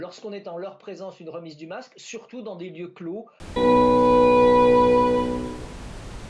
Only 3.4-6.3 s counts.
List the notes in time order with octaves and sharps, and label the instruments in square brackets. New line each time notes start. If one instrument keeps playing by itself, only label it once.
[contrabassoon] B1 [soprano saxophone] B4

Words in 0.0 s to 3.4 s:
lorsqu'on est en leur présence, une remise du masque, surtout dans des lieux clos